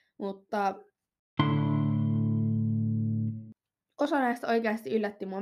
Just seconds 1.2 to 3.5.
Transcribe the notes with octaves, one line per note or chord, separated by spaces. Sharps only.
A2 D3 D4 E4 C6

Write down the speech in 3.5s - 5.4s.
osa näistä oikeasti yllätti mua.